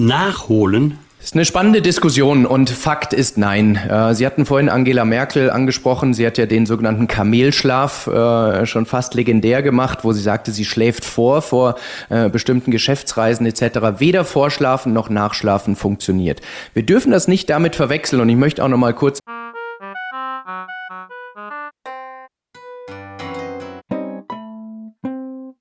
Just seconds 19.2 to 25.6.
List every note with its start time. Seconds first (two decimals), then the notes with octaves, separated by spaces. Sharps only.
19.28 A#3
19.54 A#4
19.81 G3
19.95 F#5
20.12 C4
20.47 F#3
20.68 F#5
20.90 F#3
21.10 B4
21.36 G#3
21.50 D4
21.86 C4
22.54 B4
22.88 G2 D5
23.19 F#2 E3 C4 C#4 A#5 B5
23.34 C5 D#5
23.60 F#3 E4
23.91 G3 C4 C#4 D#4 D#5
24.30 A3 B5
25.05 C4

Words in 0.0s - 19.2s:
nachholen? Ist eine spannende Diskussion und Fakt ist nein. Äh, Sie hatten vorhin Angela Merkel angesprochen. Sie hat ja den sogenannten Kamelschlaf äh, schon fast legendär gemacht, wo sie sagte, sie schläft vor, vor äh, bestimmten Geschäftsreisen etc. Weder Vorschlafen noch Nachschlafen funktioniert. Wir dürfen das nicht damit verwechseln und ich möchte auch noch mal kurz